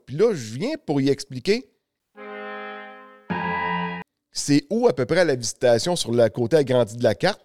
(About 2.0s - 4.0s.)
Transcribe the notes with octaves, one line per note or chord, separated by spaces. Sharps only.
G#3 C4
F2 G#5 A#5 B5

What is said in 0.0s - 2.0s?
Puis là, je viens pour y expliquer